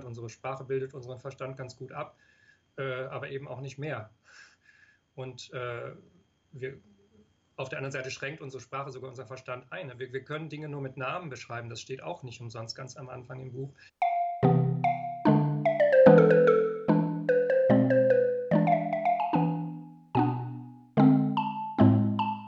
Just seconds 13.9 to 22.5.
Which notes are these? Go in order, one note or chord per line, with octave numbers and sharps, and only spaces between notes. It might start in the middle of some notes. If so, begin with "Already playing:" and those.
F5
C3 E3 B3
F5
D3 G#3 D4
E5
D5
C5
E3 G#3 B3 D4 B4
A4
B4
A4
E3 G#3 D4
B4
C5
B2 G#3 C4 D5
C5
B4
E3 G#3 D4 D5
F5
E5
E5
F5
G#5
E3 B3 D4 G#5
B2 B3 D4 G#5
D3 G#3 C4
A5
A2 G#3 C4
A5